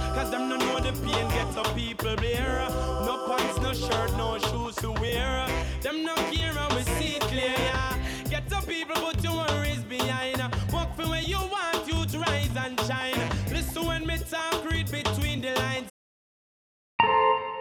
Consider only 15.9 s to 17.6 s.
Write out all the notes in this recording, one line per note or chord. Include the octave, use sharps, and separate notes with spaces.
A4 C5 A#5